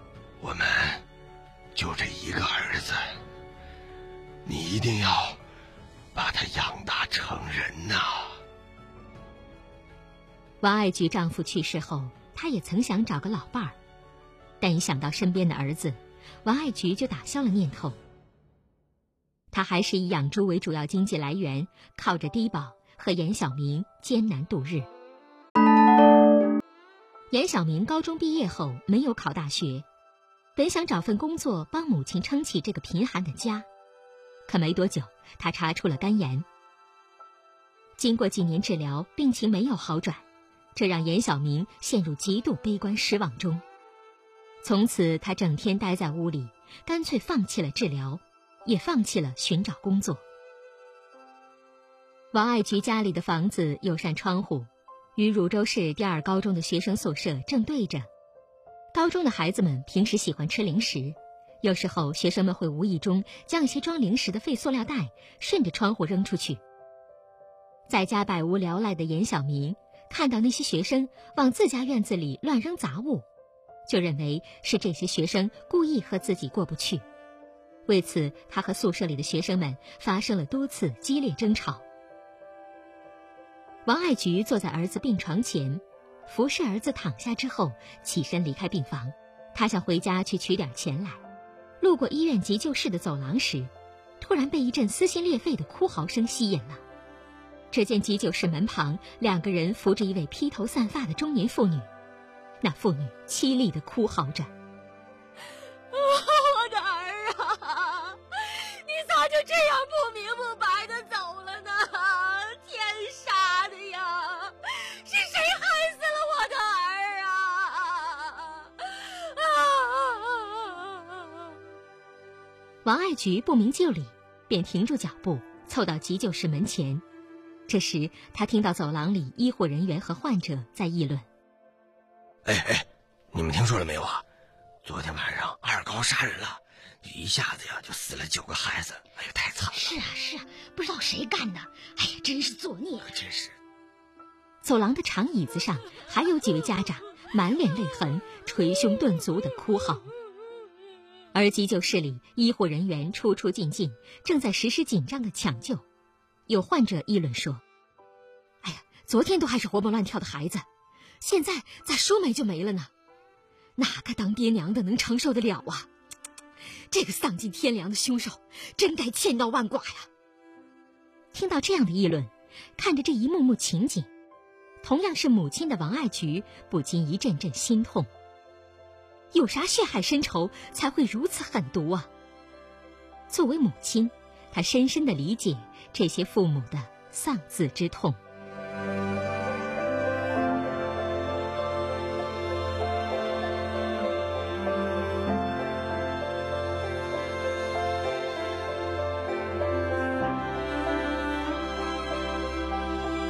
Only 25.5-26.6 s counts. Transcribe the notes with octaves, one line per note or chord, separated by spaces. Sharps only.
A3 D4 A4 B5
A5
A5
F#5
A3 D4 A4 D5
A3 D4 G4